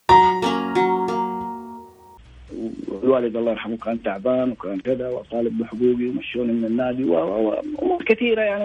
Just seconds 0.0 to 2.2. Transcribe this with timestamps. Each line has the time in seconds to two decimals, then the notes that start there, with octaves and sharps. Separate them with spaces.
0.09 F#3 A#5
0.42 A#3 C#4 A#4
0.75 F#3
1.08 A#3